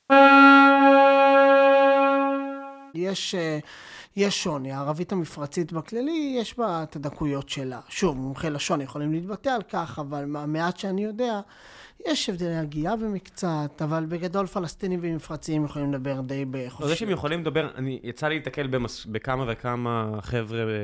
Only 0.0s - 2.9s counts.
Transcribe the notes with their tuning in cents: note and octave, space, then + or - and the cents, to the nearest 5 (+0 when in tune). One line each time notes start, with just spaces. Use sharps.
C#4 -5
C#4 -15